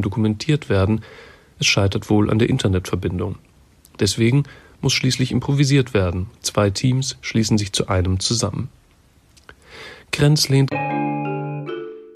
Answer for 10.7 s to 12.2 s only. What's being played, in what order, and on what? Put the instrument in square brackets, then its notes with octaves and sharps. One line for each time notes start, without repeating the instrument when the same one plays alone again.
[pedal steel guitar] D3 C5 G#5 [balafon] C#5
[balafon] A3 D4 F4
G4
F4 F#4 A4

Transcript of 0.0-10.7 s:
dokumentiert werden. Es scheitert wohl an der Internetverbindung. Deswegen muss schließlich improvisiert werden. Zwei Teams schließen sich zu einem zusammen. Krenz lehnt